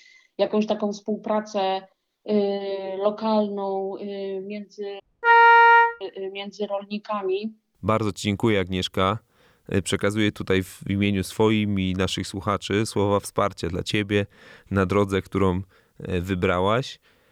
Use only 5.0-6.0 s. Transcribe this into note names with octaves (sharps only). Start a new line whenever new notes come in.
A#4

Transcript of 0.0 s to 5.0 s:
jakąś taką współpracę Y, lokalną y, między,